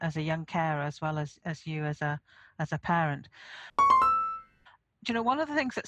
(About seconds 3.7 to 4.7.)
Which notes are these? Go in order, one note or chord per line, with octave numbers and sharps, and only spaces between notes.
C#6
C6
E6